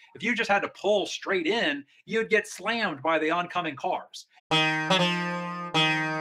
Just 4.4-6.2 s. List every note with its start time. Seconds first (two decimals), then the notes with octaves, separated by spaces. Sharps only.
4.51 D#3
4.90 F#3
4.99 F3
5.74 D#3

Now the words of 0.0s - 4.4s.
If you just had to pull straight in you'd get slammed by the oncoming cars.